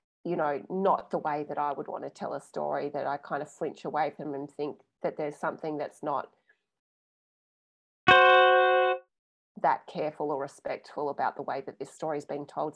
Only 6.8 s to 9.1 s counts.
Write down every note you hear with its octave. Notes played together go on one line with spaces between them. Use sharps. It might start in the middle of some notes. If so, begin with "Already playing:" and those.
F#4 C5